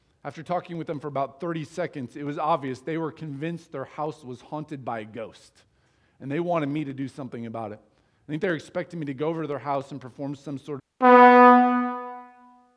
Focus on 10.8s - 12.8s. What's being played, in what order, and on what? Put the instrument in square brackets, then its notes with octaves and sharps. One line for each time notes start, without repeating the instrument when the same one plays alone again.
[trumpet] B3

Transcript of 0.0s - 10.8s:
After talking with them for about 30 seconds, it was obvious they were convinced their house was haunted by a ghost and they wanted me to do something about it. I think they're expecting me to go over to their house and perform some sort